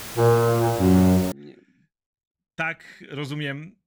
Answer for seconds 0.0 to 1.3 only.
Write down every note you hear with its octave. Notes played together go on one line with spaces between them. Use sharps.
A#2
F#2